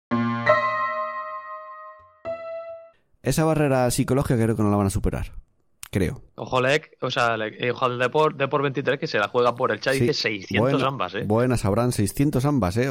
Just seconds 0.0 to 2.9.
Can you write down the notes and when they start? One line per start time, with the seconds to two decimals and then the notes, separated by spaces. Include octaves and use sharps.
0.11 A#2
0.46 D#5 C6 E6 A#6 B6
2.25 E5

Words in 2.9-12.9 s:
esa barrera psicológica creo que no la van a superar. Creo. Ojo, Lec, o sea, eh, ojo al Depor, Depor 23 que se la juega por el chat y Sí, dice 600 buena- ambas, ¿eh? Buenas, habrán 600 ambas, ¿eh?